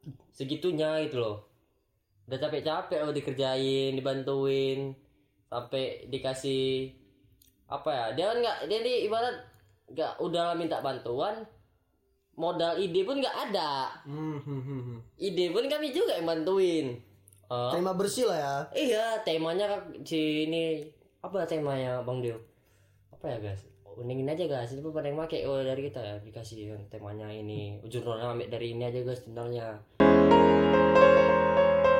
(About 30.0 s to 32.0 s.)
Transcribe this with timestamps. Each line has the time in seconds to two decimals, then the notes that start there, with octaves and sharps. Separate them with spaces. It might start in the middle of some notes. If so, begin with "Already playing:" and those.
Already playing: E2 E3 G#3 C#4 C5
30.31 A#4
30.73 C5
30.95 C5
31.01 C#5
31.17 C#5
31.29 C5
31.57 C#5
31.84 C5